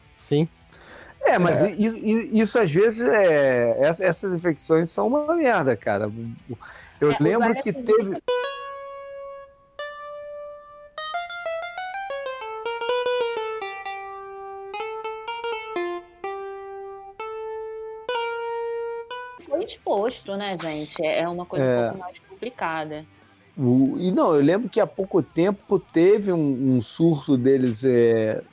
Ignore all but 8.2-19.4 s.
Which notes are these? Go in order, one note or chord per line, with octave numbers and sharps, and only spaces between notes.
B4
C#5
D5
D#5
F5
F5
E5
F5
F#5
G5
C#5
C5
A4
A#4
A#4
B4
B4
A#4
A4
G4
G4
G#4
A4
A4
A#4
A#4
A4
F4
G4
A4
B4
A#4
B4